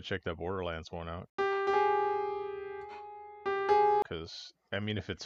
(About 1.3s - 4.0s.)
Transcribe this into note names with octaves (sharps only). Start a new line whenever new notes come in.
G4
G4
G#4
G4
G#4